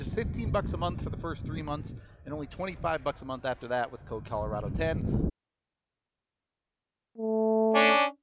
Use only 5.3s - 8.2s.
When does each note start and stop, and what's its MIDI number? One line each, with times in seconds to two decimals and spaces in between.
7.18 7.92 57
7.74 8.05 61
7.74 8.05 62